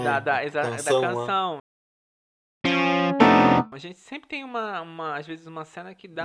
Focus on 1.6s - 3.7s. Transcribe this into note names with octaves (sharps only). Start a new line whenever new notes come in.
F3 C#4
C3 F3 A3 B3 D4 D#4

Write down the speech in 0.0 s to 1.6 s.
Da, da, da canção. Da canção.